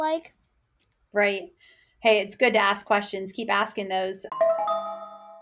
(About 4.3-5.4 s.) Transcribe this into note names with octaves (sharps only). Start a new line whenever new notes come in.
C6
E5
E6
G#5
D#6